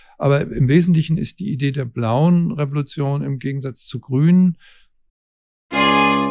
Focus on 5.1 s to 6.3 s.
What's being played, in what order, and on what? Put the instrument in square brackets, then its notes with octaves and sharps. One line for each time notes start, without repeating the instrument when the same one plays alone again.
[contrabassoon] C#2 [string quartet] F4 G#4 D5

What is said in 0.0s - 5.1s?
Aber im Wesentlichen ist die Idee der blauen Revolution im Gegensatz zu grünen